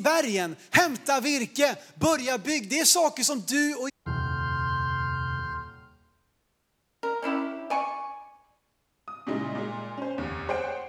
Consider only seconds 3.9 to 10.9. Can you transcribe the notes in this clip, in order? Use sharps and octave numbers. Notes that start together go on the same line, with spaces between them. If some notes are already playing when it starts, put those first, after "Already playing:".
D#1 F2 C3 C6 F6 G6
A#4
C#4 D4 E4 G4
D5 G#5 C#6
D#6
A#2 C#3 G3 G#3 D#4 E4
A#2 G#3
C#4 C5
F1 D#2
G#4 C5 C#5 F#5 G5